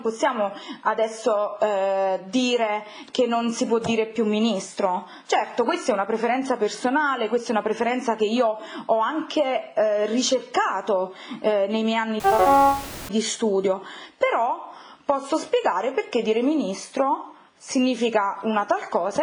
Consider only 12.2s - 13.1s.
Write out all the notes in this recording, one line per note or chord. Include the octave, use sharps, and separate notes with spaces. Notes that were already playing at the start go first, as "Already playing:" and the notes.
G4
A3
F#3
C#4